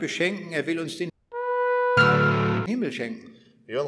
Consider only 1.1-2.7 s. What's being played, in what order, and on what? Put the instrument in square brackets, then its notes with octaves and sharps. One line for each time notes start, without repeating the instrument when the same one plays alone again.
[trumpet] B4
[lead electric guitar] A2 F#3 [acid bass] D3 [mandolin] E6 F6